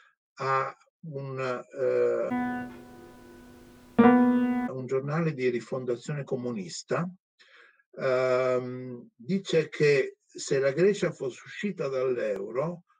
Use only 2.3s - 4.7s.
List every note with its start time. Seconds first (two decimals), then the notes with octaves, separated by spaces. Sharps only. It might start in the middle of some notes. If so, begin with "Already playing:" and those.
Already playing: B3
3.99 A#3
4.04 B3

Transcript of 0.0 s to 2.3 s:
a un, eh,